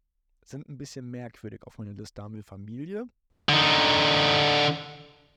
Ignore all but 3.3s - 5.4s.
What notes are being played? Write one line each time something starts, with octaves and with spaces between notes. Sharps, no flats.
D3 D#4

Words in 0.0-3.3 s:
sind ein bisschen merkwürdig auf meiner Liste. Da haben wir Familie,